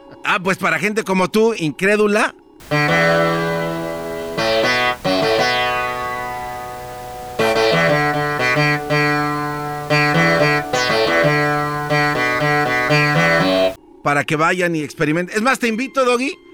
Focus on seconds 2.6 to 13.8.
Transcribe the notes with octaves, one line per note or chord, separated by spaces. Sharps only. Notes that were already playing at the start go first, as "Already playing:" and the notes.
D3
E2 E3
A2 A3
B2 B3
F#2 F#3
A2 A3
B2 B3
A2 A3
A2 A3
E2 E3
D3
D3
B2
D3
D3
D3
E2 E3
D3
B2 B3
A2 A3
E2 E3
D3
D3
B2
D3
B2
D3
E2 E3
F#2 F#3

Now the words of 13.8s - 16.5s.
para que vayan y experimenten. Es más, te invito, Doggy,